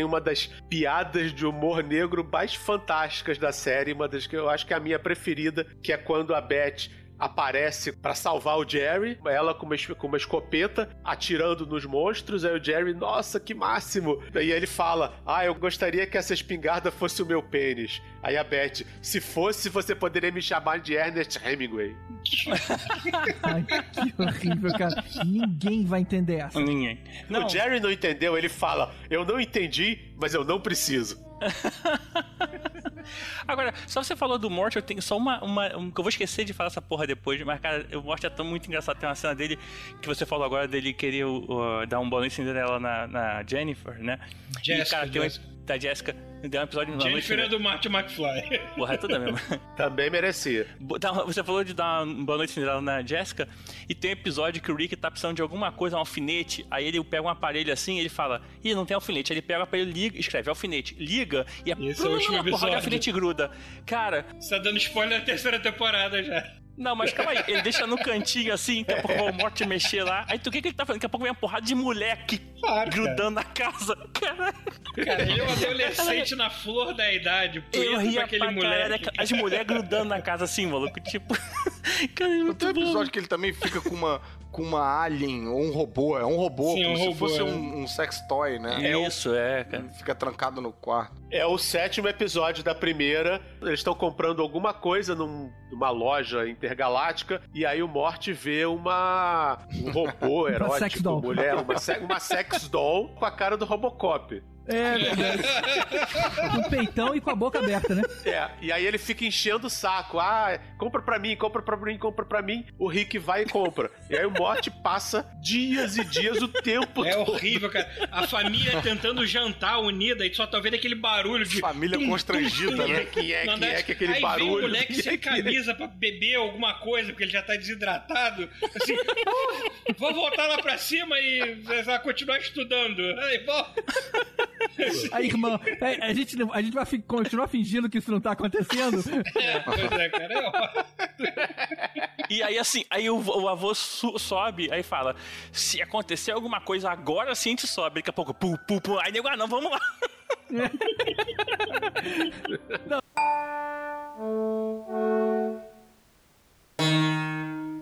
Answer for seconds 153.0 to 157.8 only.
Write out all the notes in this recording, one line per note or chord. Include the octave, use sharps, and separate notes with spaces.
D4 A5
A3
A3 F#4
D#3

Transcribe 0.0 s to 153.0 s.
uma das piadas de humor negro mais fantásticas da série, uma das que eu acho que é a minha preferida, que é quando a Beth aparece para salvar o Jerry, ela com uma, com uma escopeta atirando nos monstros, aí o Jerry, nossa, que máximo! E aí ele fala: Ah, eu gostaria que essa espingarda fosse o meu pênis. Aí a Beth, se fosse, você poderia me chamar de Ernest Hemingway. Ai, que horrível, cara. Ninguém vai entender essa. Ninguém. Não. O Jerry não entendeu, ele fala: Eu não entendi, mas eu não preciso. Agora, só você falou do Morty, eu tenho só uma, uma um, que eu vou esquecer de falar essa porra depois, mas cara, o Morty é tão muito engraçado. Tem uma cena dele que você falou agora dele querer uh, dar um bolinho Cinderela na, na Jennifer, né? Jessica, e, cara, tem um, da Jessica. Deu um episódio no Jennifer é do Marty McFly. Porra, é tudo mesmo. Também merecia. Você falou de dar uma boa noite na Jessica, e tem um episódio que o Rick tá precisando de alguma coisa, um alfinete, aí ele pega um aparelho assim e ele fala, ih, não tem alfinete. Aí ele pega o aparelho, liga, escreve alfinete, liga, e a, Esse é o último episódio. porra de alfinete gruda. Cara... Você tá dando spoiler da terceira temporada já. Não, mas calma aí, ele deixa no cantinho assim, daqui a pouco vai o Morte mexer lá. Aí tu o que, que ele tá fazendo? Daqui a pouco vem uma porrada de moleque claro, grudando na casa. Cara, cara ele é um adolescente na flor da idade. Eu ria aquele pra moleque. Cara, as mulheres grudando na casa assim, maluco. Tipo. Cara, é tem um episódio que ele também fica com uma, com uma alien ou um robô. É um robô, Sim, como um se robô, fosse é. um, um sex toy, né? É isso, é, cara. Ele fica trancado no quarto. É o sétimo episódio da primeira. Eles estão comprando alguma coisa num, numa loja intergaláctica. E aí o Morte vê uma. um robô erótico, uma sex doll. mulher, uma, uma sex doll com a cara do Robocop. É verdade. com o peitão e com a boca aberta, né? É, e aí ele fica enchendo o saco. Ah, compra pra mim, compra pra mim, compra pra mim. O Rick vai e compra. E aí o Morte passa dias e dias o tempo é todo. É horrível, cara. A família tentando jantar unida e só tá vendo aquele barulho de. Família tum, constrangida, tum, tum, né? Que é, que é, que aquele aí barulho. Vem o moleque sem camisa pra beber alguma coisa, porque ele já tá desidratado. Assim, vou voltar lá pra cima e vai continuar estudando. Aí, volta. A irmã, é, a gente, a gente vai continuar fingindo que isso não tá acontecendo? É, pois é, cara. É e aí, assim, aí o, o avô sobe, aí fala: se acontecer alguma coisa agora sim a gente sobe. Daqui a pouco, pum, pum, pum. Aí nego, ah, não, vamos lá. Não,